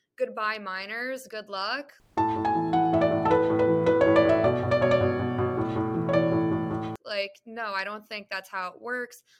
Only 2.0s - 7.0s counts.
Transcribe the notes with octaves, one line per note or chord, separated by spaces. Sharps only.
A2 A5
A2
G#5
E3
E3 F#5
A2 E5
D5
A2
A4
A2 B4
A2
B4
E3
E3 B4
C#5
A2
D5
A2 E5
B2 D5
B2
D5
B2 C#5
D5
B2
B2
B2
A2
A2
E3
C#5
E3 D5
A2
A2
A2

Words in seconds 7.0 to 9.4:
Like, no, I don't think that's how it works.